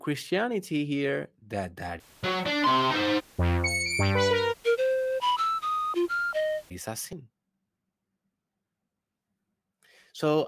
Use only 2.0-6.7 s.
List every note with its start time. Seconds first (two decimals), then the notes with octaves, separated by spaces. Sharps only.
2.24 F#3
2.46 D4
2.64 C3 C6
2.90 D#4 C5
3.38 F2
3.64 C#7
3.86 D7
3.99 G2
4.15 B4
4.30 A#4
4.65 A#4
4.78 C5
5.21 B5
5.38 E6
5.62 D#6
5.95 F4
6.09 F6
6.34 D#5